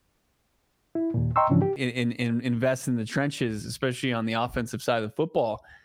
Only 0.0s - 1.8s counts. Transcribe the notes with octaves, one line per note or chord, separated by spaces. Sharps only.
E4
D#2 A#2
D#5 G5 A#5 C6 C#6 E6
G#2 C#3 E3 F3 C#4 D4
G4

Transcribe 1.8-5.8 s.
And, and, invest in the trenches, especially on the offensive side of the football.